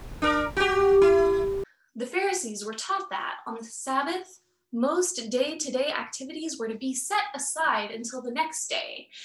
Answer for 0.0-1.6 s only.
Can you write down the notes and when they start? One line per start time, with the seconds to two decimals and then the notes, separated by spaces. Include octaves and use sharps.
0.22 D4 A#4
0.57 F#4 G4
1.02 E4